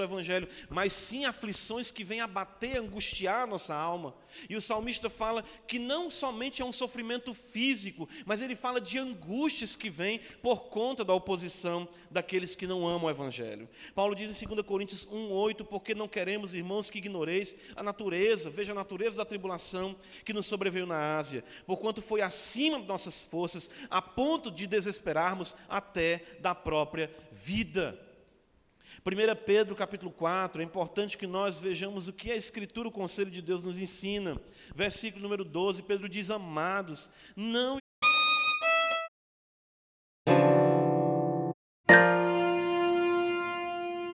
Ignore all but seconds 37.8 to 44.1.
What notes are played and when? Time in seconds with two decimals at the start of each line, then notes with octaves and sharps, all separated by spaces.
38.03 D#6
38.62 E5
40.27 C#3 E3 F3 D4 F#4
41.89 F3 F4 A#4 D5 G6 A6 A#6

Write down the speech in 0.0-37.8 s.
Evangelho, mas sim aflições que vêm abater, angustiar nossa alma. E o salmista fala que não somente é um sofrimento físico, mas ele fala de angústias que vêm por conta da oposição daqueles que não amam o Evangelho. Paulo diz em 2 Coríntios 1,8: Porque não queremos, irmãos, que ignoreis a natureza, veja a natureza da tribulação que nos sobreveio na Ásia, porquanto foi acima de nossas forças, a ponto ponto de desesperarmos até da própria vida. 1 Pedro capítulo 4, é importante que nós vejamos o que a Escritura, o Conselho de Deus nos ensina. Versículo número 12, Pedro diz: Amados, não